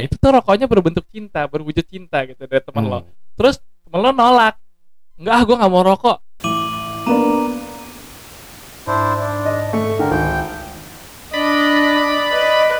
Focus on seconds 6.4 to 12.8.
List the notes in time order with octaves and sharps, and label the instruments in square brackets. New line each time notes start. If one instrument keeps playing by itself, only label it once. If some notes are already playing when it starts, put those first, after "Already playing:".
[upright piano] A1 [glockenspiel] D6 D#7 F#7
[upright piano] A#3 B3 D4 [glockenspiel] A#5 D#7
[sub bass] G#2 [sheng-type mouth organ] D4 E4 C5
[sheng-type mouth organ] D4
[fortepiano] D#5
[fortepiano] A3 [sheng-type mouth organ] C#6
[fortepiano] D3 G5 [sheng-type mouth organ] A#4
[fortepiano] G#1 [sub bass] C#2 [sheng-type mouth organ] G5
[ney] D4 [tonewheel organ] D5 B5 [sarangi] D#5
[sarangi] B4 [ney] D#5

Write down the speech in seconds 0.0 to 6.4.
itu tuh rokoknya berbentuk cinta, berwujud cinta gitu dari teman lo. Hmm. Terus teman lo nolak, nggak, gue nggak mau rokok.